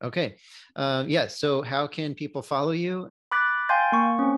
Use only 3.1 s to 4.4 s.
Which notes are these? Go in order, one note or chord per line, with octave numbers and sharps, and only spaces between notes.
B5 D6 F#6 A6 B6
F5 G5 G#5 C6 G6 A6
A#3 C#6
C4 C#4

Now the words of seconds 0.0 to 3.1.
Okay. Um, yeah. So how can people follow you?